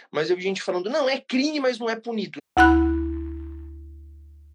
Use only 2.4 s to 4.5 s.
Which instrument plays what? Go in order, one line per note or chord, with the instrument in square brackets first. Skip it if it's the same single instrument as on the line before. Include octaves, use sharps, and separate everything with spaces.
[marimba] D2 E4 F#5 B5 F#6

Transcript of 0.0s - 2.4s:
mas eu vi gente falando, não, é crime, mas não é punido.